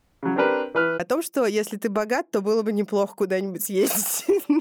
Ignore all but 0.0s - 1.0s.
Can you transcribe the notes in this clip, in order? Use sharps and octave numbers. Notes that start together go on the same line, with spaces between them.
C#3 F#3
C4 D4 G4 A#4 B4
E3 B4 F6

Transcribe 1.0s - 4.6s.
О том, что если ты богат, то было бы неплохо куда-нибудь съездить,